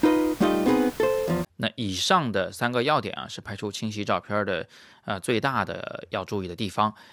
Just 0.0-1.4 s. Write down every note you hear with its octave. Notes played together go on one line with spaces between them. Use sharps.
D#4 F4 B4 D#5
G3 A3 D#4 F4 G4 D#5
B3 C4 D#4 G#4 B4
A4 C5
E2 F3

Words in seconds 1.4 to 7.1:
那以上的三个要点啊，是拍出清晰照片的呃最大的要注意的地方。